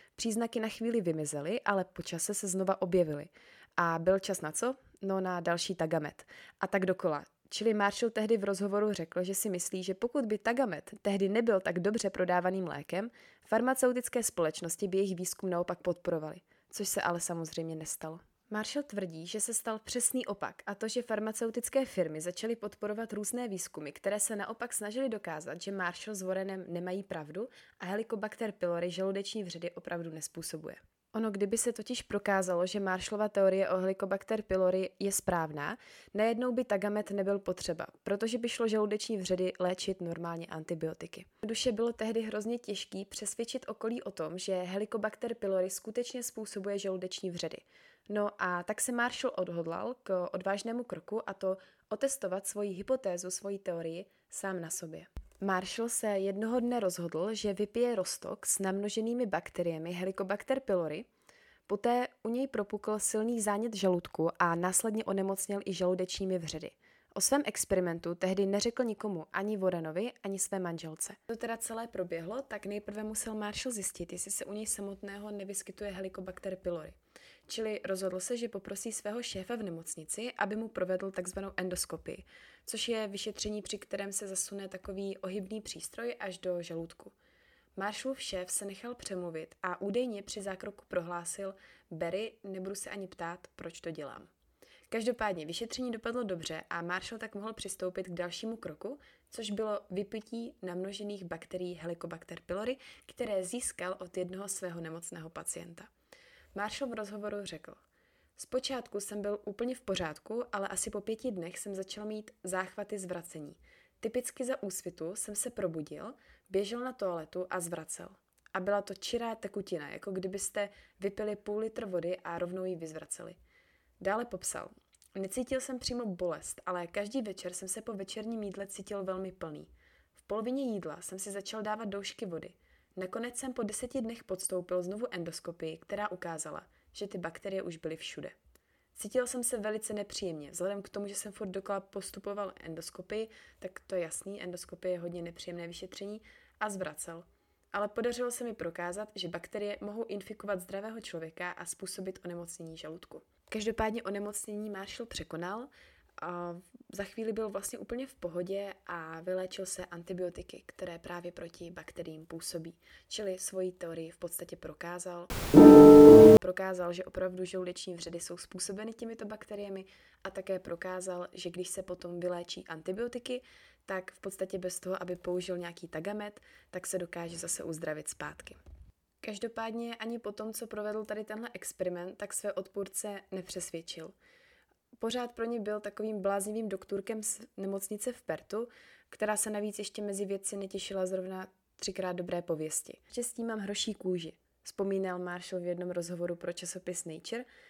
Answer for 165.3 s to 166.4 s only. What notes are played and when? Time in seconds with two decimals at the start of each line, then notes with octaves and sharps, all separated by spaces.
165.54 D3 G3 A#3 D#4 A4
166.07 A2 A3 D#4